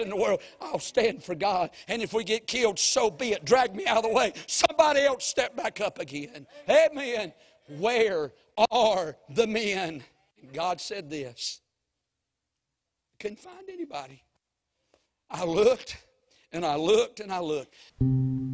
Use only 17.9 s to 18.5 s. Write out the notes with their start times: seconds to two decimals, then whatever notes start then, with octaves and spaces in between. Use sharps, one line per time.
18.01 C3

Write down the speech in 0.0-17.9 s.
in the world. I'll stand for God. And if we get killed, so be it. Drag me out of the way. Somebody else step back up again. Amen. Where are the men? God said this. Couldn't find anybody. I looked and I looked and I looked.